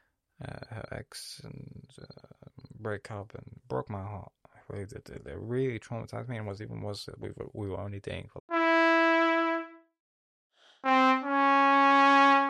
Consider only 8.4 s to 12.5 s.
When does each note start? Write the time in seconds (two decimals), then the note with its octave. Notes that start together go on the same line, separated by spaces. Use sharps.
8.51 E4
10.85 C4
11.24 C#4